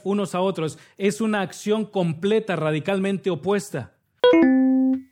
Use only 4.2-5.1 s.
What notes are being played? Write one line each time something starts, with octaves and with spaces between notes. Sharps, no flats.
B4
E4
C4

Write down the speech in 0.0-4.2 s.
unos a otros, es una acción completa, radicalmente opuesta.